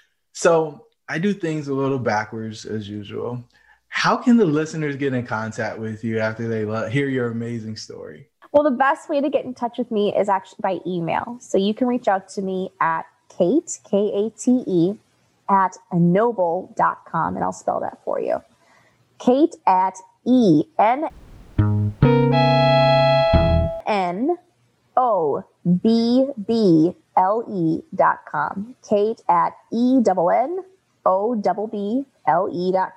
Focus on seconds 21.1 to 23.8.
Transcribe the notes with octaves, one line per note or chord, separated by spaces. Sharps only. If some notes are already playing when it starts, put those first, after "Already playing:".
G#2
C#3 B3 A#4
E5 G#5
D#1 E2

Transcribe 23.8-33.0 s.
N O B B L E dot com. Kate at E N O double B L E dot